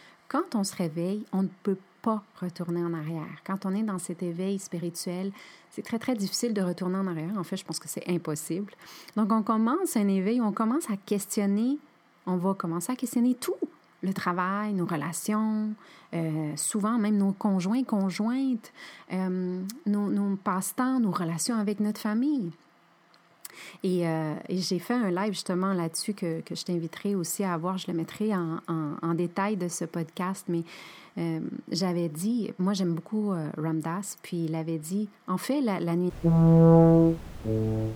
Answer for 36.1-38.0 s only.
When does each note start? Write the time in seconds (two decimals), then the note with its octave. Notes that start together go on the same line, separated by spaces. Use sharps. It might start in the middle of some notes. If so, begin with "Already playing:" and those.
36.25 E3
37.45 A2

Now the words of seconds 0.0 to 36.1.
quand on se réveille, on ne peut pas retourner en arrière. Quand on est dans cet éveil spirituel, c'est très, très difficile de retourner en arrière. En fait, je pense que c'est impossible. Donc, on commence un éveil, on commence à questionner, on va commencer à questionner tout. Le travail, nos relations, euh, souvent même nos conjoints, conjointes, euh, nos, nos passe-temps, nos relations avec notre famille. Et, euh, j'ai fait un live justement là-dessus que, je t'inviterai aussi à voir. Je le mettrai en, en, détail de ce podcast. Mais euh, j'avais dit, moi j'aime beaucoup euh, Ramdas, puis il avait dit, en fait, la, nuit